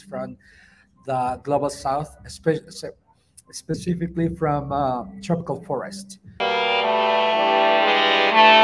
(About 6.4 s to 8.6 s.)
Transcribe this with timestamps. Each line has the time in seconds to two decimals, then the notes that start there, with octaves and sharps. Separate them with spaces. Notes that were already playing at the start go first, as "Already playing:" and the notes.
Already playing: B2 G3 A#3
6.82 A3
7.32 G2 E3 G3
7.82 G#3
8.32 G2 E3 G3 A3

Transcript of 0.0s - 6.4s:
from the global south, specifically from uh, tropical forest.